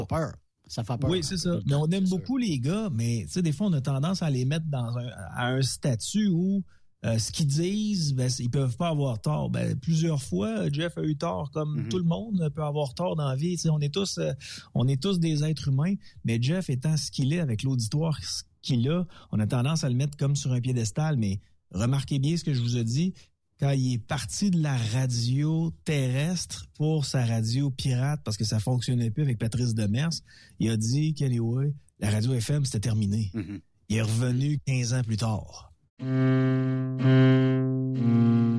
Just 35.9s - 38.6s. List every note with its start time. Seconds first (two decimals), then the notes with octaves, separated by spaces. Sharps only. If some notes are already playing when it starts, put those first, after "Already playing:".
36.04 C3
37.01 C3
37.98 A#2